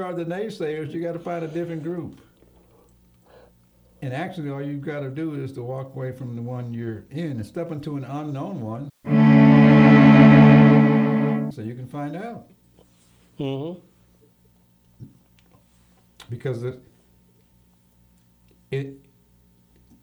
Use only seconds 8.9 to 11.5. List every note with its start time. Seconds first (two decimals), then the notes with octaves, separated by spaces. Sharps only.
9.08 D3 A3 C#4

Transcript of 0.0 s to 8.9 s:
are the naysayers, you got to find a different group. And actually, all you've got to do is to walk away from the one you're in and step into an unknown one